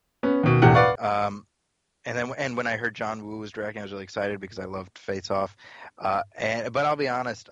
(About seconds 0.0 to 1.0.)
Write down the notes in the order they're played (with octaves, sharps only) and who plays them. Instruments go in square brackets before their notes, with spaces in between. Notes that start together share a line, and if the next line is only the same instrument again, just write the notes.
[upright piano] B3 C#4
D#2 B2
E1 E2 A2 G4 F#5
B4 D5 F5 F#5 C#6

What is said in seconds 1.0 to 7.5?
um, and then and when I heard John Woo was directing, I was really excited because I loved Face Off. Uh, and but I'll be honest,